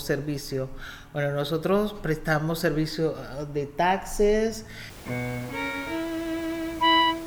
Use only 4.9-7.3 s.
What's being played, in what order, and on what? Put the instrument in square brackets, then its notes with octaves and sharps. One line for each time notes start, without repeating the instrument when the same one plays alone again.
[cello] B2
C#4 A#4
E4
[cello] E4 [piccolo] B5